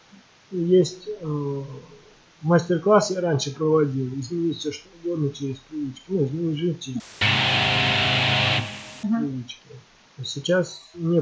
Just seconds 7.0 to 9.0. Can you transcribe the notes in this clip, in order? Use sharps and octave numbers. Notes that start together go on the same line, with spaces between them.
G#2 C3